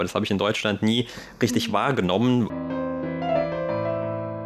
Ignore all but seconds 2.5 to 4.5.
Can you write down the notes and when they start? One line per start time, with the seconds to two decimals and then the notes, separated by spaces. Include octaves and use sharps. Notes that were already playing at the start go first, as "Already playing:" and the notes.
Already playing: F2 E3 D5
2.70 F2 C5
3.03 E3
3.22 F5
3.29 E5
3.35 E3 D5
3.52 C5
3.69 A2 D5
3.85 E5
4.02 A2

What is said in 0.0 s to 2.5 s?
Das habe ich in Deutschland nie richtig wahrgenommen.